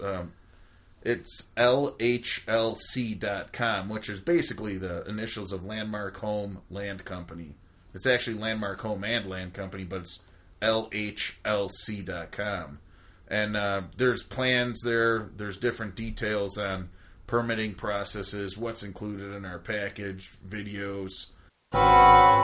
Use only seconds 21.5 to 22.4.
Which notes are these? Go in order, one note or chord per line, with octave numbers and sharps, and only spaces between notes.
G#1 G#2 C4 C#4 F#4 B4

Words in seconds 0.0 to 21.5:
Um, it's lhlc.com, which is basically the initials of Landmark Home Land Company. It's actually Landmark Home and Land Company, but it's lhlc.com. And uh, there's plans there. There's different details on permitting processes, what's included in our package, videos,